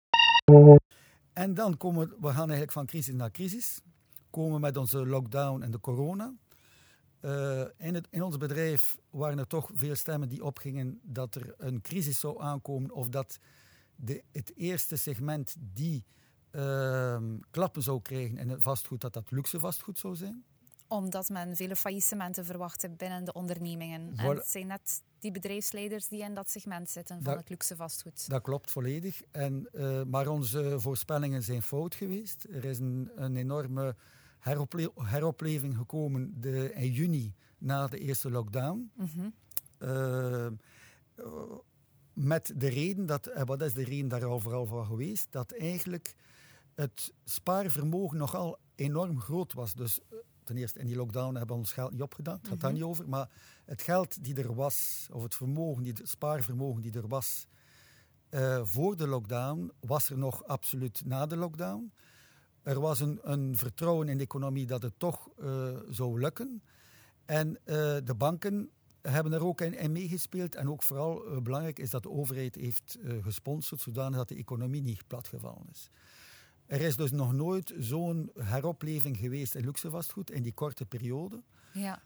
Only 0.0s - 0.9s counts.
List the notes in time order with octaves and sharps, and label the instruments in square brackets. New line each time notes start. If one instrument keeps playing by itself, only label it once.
[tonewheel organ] A#5
D3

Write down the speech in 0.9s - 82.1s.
En dan komen we gaan eigenlijk van crisis naar crisis. Komen met onze lockdown en de corona. Uh, in, het, in ons bedrijf waren er toch veel stemmen die opgingen dat er een crisis zou aankomen of dat de, het eerste segment die uh, klappen zou krijgen in het vastgoed, dat dat luxe vastgoed zou zijn. Omdat men vele faillissementen verwachtte binnen de ondernemingen. En het zijn net die bedrijfsleiders die in dat segment zitten van het luxe vastgoed. Dat klopt volledig. En, uh, maar onze voorspellingen zijn fout geweest. Er is een, een enorme heropleving gekomen de, in juni na de eerste lockdown. Mhm. Eh, met de reden dat, en wat is de reden daar al vooral van geweest, dat eigenlijk het spaarvermogen nogal enorm groot was. Dus eh, ten eerste in die lockdown hebben we ons geld niet opgedaan, het gaat daar mhm. niet over. Maar het geld die er was, of het vermogen, die, het spaarvermogen die er was uh, voor de lockdown, was er nog absoluut na de lockdown. Er was een, een vertrouwen in de economie dat het toch uh, zou lukken. En uh, de banken hebben er ook in, in, meegespeeld. En ook vooral uh, belangrijk is dat de overheid heeft gesponsord, zodanig dat de economie niet platgevallen is. Er is dus nog nooit zo'n heropleving geweest in luxe vastgoed in die korte periode. Ja.